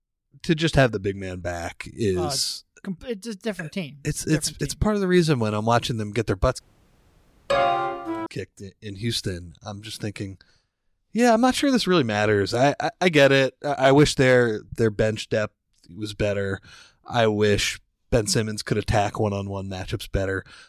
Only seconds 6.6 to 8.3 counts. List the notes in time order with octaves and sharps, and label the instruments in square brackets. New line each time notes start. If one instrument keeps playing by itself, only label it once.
[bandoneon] C#3 F4 G4 [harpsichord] C#5 [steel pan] F5 D#6
[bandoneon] A2 [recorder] E4